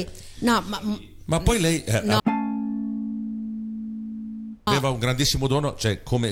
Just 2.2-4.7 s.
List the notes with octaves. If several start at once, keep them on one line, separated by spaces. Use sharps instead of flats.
A3 C#4 F5 G#5 A5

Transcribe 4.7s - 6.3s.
aveva un grandissimo dono, cioè come...